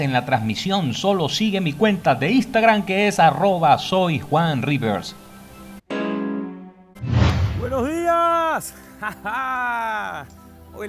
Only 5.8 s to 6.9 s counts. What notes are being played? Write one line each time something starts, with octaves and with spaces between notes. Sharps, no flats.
F#3 G#3 C#4 E4 B4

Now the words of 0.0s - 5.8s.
en la transmisión. Solo sigue mi cuenta de Instagram que es arroba soy Juan Rivers.